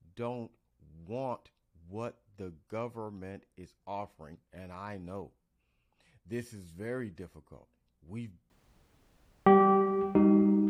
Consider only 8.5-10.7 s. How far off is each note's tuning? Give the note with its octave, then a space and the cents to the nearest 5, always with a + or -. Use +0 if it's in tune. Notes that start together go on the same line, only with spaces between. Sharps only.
G3 +0 G4 -20
G3 +40 D#4 +0 F#4 +45